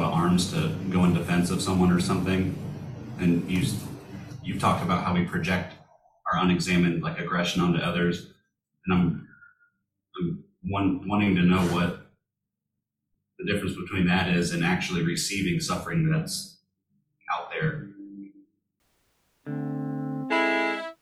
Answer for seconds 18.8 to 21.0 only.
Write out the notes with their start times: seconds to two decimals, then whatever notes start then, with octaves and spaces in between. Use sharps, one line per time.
19.47 D2 D3 C4
20.30 G#3 E4 A4 B5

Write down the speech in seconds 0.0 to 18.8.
to arms to go in defense of someone or something. And you you've talked about how we project our unexamined like aggression onto others, and I'm, I'm one, wanting to know what the difference between that is and actually receiving suffering that's out there.